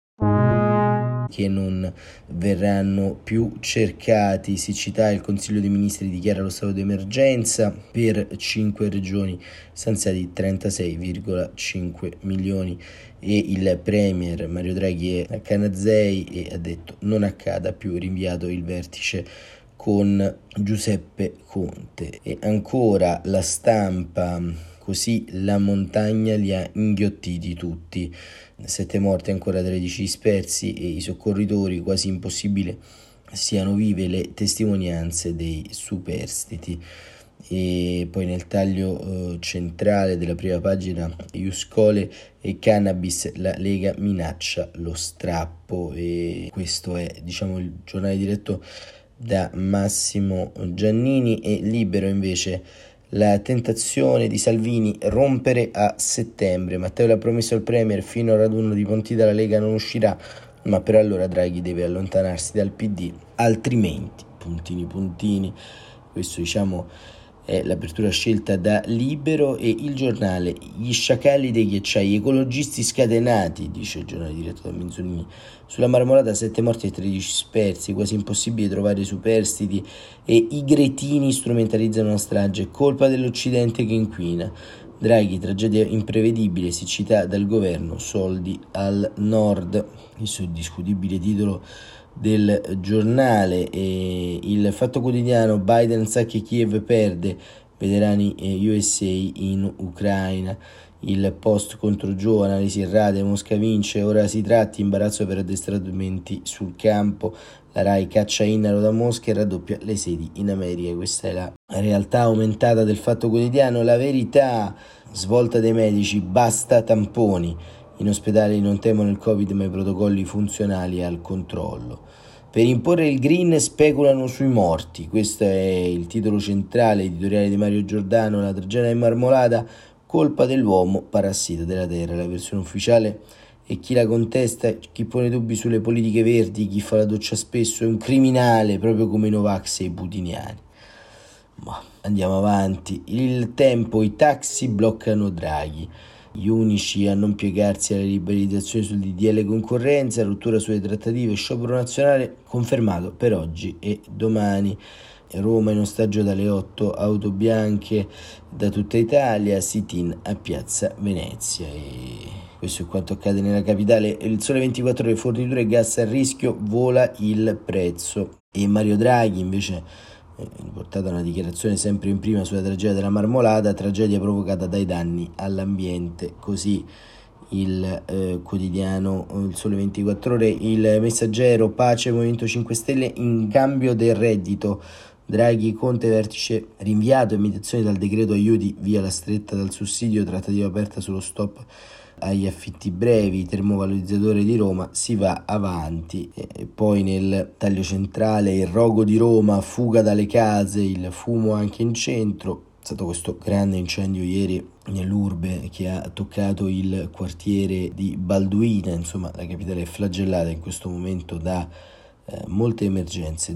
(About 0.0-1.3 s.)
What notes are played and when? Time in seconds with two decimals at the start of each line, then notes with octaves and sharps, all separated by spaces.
0.21 G#2 G#3
0.37 B2
0.51 A#2
0.81 B2